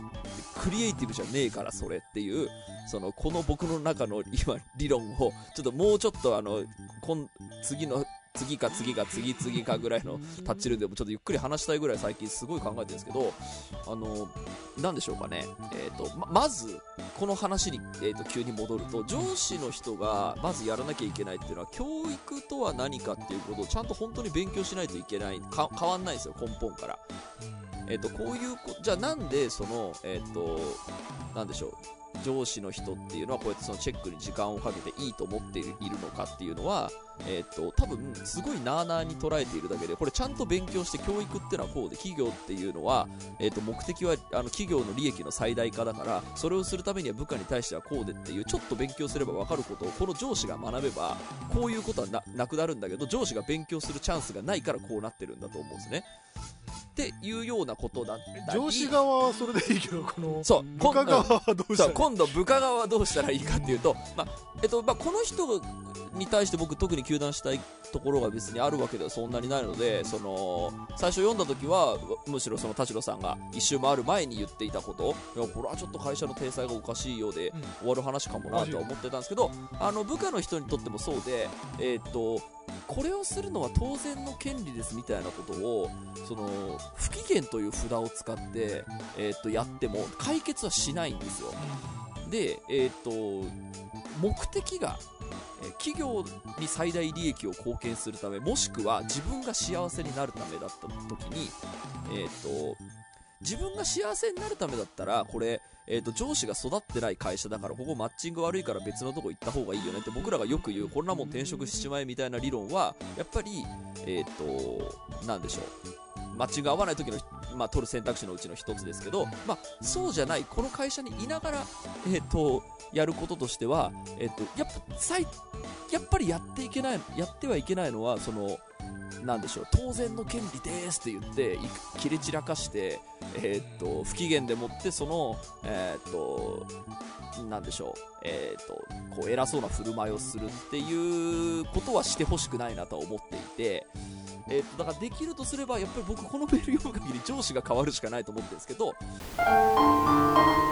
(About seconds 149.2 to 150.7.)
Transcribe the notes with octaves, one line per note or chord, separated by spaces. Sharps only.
F5
A3 G5
G2 C6
D3 D6
D#4 C6
C6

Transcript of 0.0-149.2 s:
クリエイティブじゃねえから、それっていう、その、この僕の中の今、理論を、ちょっともうちょっとあの、こん、次の、次か次か次々かぐらいのタッチルでもちょっとゆっくり話したいぐらい最近すごい考えてるんですけど、あの、なんでしょうかね。えっ、と、ま、まず、この話に、えっ、と、急に戻ると、上司の人が、まずやらなきゃいけないっていうのは、教育とは何かっていうことをちゃんと本当に勉強しないといけない。か変わんないんですよ、根本から。えっ、と、こういうこ、じゃあなんで、その、えっ、と、なんでしょう。上司の人っていうのはこうやってそのチェックに時間をかけていいと思っているのかっていうのは、えっ、と、多分、すごいなーなーに捉えているだけで、これちゃんと勉強して教育っていうのはこうで、企業っていうのは、えっ、と、目的は、あの、企業の利益の最大化だから、それをするためには部下に対してはこうでっていう、ちょっと勉強すればわかることを、この上司が学べば、こういうことは、なくなるんだけど、上司が勉強するチャンスがないからこうなってるんだと思うんですね。っていうようなことだったり。上司側はそれでいいけど、この、そう部下側はどうしたらいい？今度部下側はどうしたらいいかっていうと、まあ、えっと、まあ、この人に対して僕特に糾弾したいところが別にあるわけではそんなにないので、その、最初読んだ時は、むしろその田代さんが一周回る前に言っていたこと、いや、これはちょっと会社の体裁がおかしいようで、うん。終わる話かもなとは思ってたんですけど、あの、部下の人にとってもそうで、えっと、これをするのは当然の権利ですみたいなことを、その、不機嫌という札を使って、えっと、やっても解決はしないんですよ。で、えっ、と、目的が、えー企業に最大利益を貢献するため、もしくは自分が幸せになるためだった時に、えっ、と、自分が幸せになるためだったら、これ、えっ、と、上司が育ってない会社だから、ここマッチング悪いから別のとこ行った方がいいよねって僕らがよく言う、こんなもん転職しちまえみたいな理論は、やっぱり、えっ、と、なんでしょう。マッチング合わない時の、まあ、取る選択肢のうちの一つですけど、まあ、そうじゃない、この会社にいながら、えっ、と、やることとしては、えっ、と、やっぱ、最、やっぱりやっていけない、やってはいけないのは、その、なんでしょう、当然の権利ですって言って、切れ散らかして、えー、っと、不機嫌でもって、その、えー、っと、なんでしょう、えー、っと、こう、偉そうな振る舞いをするっていうことはしてほしくないなとは思っていて、えー、っと、だからできるとすれば、やっぱり僕このメール読む限り上司が変わるしかないと思ってるんですけど、